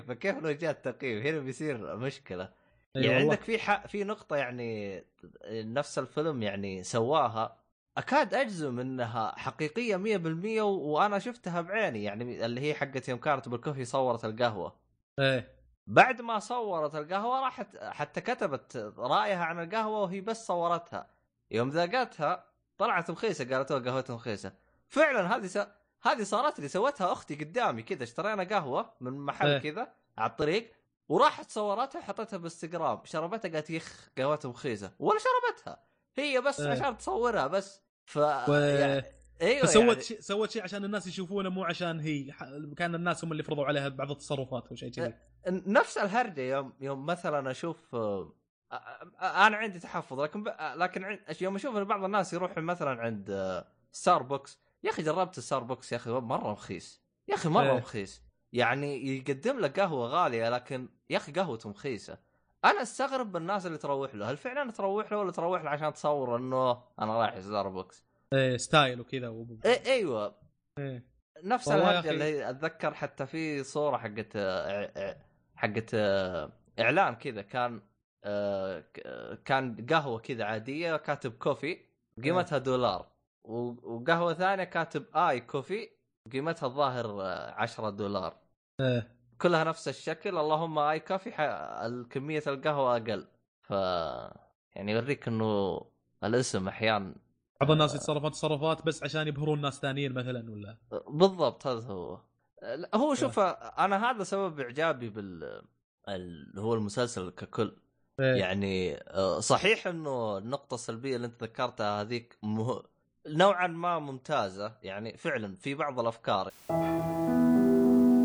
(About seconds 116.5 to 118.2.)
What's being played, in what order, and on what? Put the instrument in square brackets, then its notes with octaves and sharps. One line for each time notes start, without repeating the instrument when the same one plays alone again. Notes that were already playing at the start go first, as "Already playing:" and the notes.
[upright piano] E3 E5
E3
B3
G3
B3